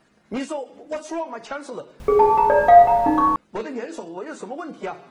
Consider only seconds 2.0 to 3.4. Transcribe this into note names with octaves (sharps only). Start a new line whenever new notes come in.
G#4
A5
A#5
D5
F5
A#5
D#4
C#6